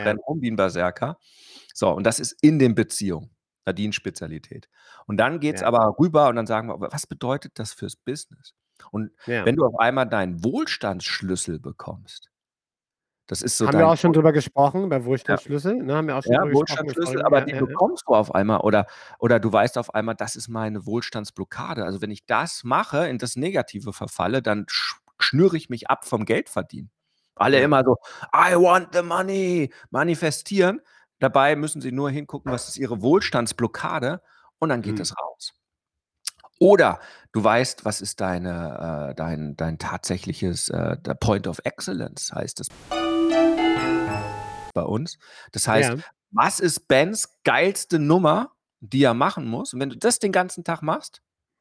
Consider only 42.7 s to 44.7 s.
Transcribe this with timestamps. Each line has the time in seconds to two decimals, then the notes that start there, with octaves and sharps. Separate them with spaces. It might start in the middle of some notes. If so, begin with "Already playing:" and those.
42.91 E4 D5 F#5 D#6
43.30 D4 E5 G5
43.57 G#4 A4 F#5
43.76 C3 E6 D#7
44.07 G#2 E7